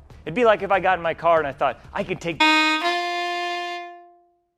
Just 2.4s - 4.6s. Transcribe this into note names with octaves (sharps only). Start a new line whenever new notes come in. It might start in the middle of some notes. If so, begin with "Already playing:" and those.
Already playing: D#4
F4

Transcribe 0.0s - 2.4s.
It'd be like if I got in my car and I thought, I can take